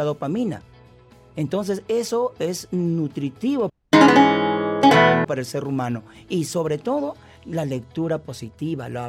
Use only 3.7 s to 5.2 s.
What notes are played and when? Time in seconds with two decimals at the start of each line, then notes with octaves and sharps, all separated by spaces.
3.93 G#2 E3 G#3 D#4
4.01 C#4
4.08 B3
4.16 C#4
4.83 C#4
4.91 E2 B2 A3 B3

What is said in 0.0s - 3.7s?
dopamina. Entonces eso es nutritivo